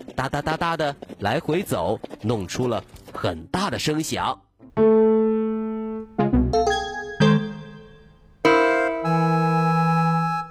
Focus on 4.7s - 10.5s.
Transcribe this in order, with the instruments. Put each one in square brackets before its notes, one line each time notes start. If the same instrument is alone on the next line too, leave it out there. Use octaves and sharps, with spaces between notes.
[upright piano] A3
[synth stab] C#3 G#3 F4
C2 B2
[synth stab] A4 [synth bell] F5
[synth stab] G#4 G#6 [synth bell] G5
[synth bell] D#3 G#3 A4 [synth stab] C5 G6
[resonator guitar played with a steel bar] E4 [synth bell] A#4 [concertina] C5 F5
[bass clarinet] E3 [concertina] G#5 E6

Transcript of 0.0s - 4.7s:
哒哒哒哒的来回走，弄出了很大的声响。